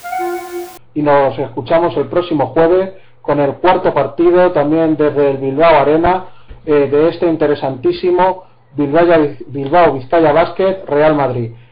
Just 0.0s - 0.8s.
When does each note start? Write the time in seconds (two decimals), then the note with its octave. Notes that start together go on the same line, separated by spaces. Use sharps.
0.04 F5
0.12 F#5
0.19 F4